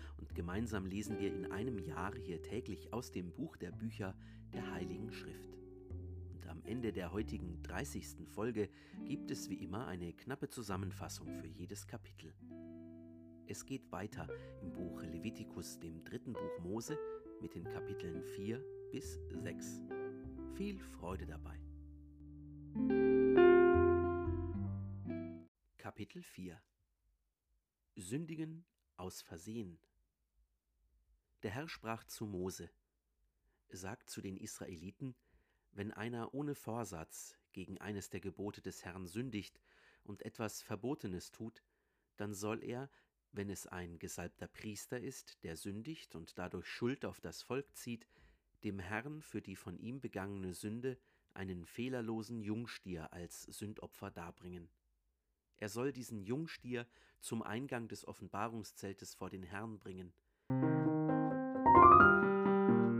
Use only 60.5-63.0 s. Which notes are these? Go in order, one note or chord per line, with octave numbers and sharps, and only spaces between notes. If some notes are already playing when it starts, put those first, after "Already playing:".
Already playing: C3
D#3
D#3
C4
C4
C4
A#5
F4 C6
D6
D#6
G3 F6
G3
G3
A#2